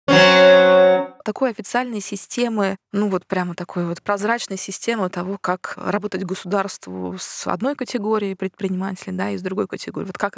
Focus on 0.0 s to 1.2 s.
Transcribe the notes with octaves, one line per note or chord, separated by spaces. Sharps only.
F#3 C4 C#4